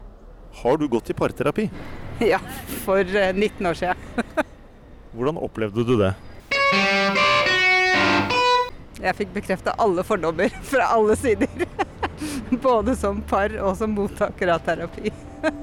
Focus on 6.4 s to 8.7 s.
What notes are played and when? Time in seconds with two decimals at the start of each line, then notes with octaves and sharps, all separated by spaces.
6.52 C#5
6.72 G3
7.16 C5 D5
7.46 F#4
7.94 G2 F3
8.30 B4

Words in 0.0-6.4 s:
Har du gått i parterapi? Ja, for eh, 19 år siden. Hvordan opplevde du det?